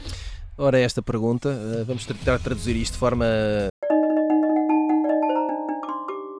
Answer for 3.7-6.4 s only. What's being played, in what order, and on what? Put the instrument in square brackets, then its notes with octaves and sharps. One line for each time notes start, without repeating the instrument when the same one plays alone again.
[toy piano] D5
D#4 D#5
D#5
D#4
D#5
D#4 F#5
D#5
D#4
F#5
D#4 A5
D#4 F#5
D5
D#4 D#5
A5
C5
A#5
D4
D4
D6
D4 C6
G4 D6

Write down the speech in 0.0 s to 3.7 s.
Ora, esta pergunta, eh, vamos tentar traduzir isto de forma